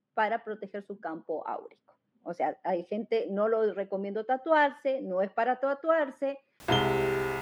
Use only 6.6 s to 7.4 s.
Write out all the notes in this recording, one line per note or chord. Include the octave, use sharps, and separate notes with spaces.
C2 C3 G#3 G7